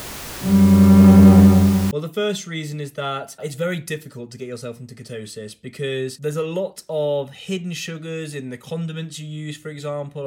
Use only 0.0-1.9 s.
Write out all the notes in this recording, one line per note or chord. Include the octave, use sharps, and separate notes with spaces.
F#2 G3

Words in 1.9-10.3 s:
Well, the first reason is that it's very difficult to get yourself into ketosis because there's a lot of hidden sugars in the condiments you use, for example.